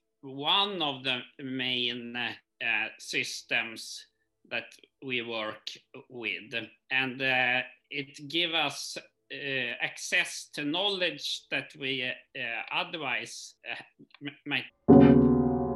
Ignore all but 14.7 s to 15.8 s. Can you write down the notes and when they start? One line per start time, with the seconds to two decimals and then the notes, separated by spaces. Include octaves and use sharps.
14.88 D#2 C#3 F#3 B3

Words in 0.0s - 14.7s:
one of the main systems that we work with, and uh, it gives us uh, access to knowledge that we uh, otherwise uh, might